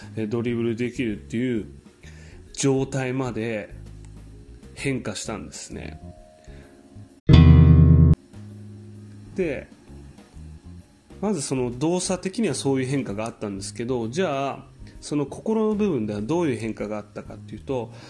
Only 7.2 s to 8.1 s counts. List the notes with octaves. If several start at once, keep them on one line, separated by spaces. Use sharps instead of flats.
E2 C3 D#3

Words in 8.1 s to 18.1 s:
でまずその動作的にはそういう変化があったんですけどじゃあその心の部分ではどういう変化があったかっていうと